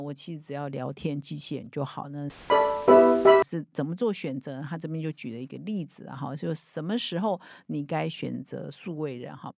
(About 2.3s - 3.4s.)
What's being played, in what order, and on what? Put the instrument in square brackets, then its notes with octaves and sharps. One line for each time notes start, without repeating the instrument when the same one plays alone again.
[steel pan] A4 D5 B5
[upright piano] B3 E4 [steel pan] G4 E5 B5
[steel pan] G4 E5 B5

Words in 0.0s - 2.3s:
我其实只要聊天机器人就好呢。